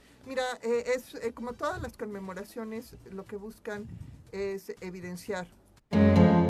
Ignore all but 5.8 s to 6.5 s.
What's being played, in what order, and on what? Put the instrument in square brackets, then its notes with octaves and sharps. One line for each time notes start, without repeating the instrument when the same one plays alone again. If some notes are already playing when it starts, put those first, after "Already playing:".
[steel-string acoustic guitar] F#2 F#3 [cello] G#3
[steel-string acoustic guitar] F2 F3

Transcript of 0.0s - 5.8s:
Mira, eh, es eh, como todas las conmemoraciones, lo que buscan es evidenciar